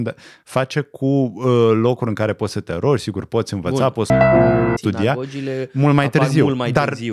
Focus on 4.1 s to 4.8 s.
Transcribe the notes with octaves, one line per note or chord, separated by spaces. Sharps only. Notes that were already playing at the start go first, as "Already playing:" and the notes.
Already playing: C2 E5
E5
A#2 F3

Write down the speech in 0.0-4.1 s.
de face cu uh, locuri în care poți să te rogi, sigur, poți învăța, Bun, poți